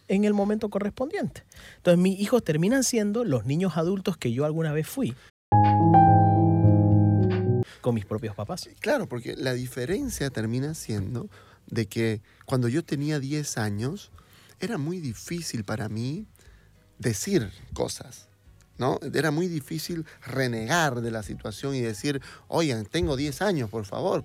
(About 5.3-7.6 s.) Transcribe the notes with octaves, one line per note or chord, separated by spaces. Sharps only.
G#2 G#5
E3
G5
G#2
E3
G#2
G#2
F#3
B2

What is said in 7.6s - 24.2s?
con mis propios papás. Claro, porque la diferencia termina siendo de que cuando yo tenía 10 años era muy difícil para mí decir cosas. ¿No? Era muy difícil renegar de la situación y decir, oigan, tengo 10 años, por favor,